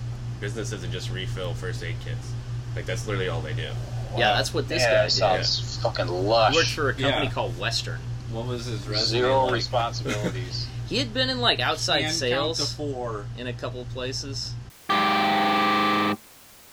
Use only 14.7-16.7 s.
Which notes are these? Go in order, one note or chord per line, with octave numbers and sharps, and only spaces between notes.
G#2 G4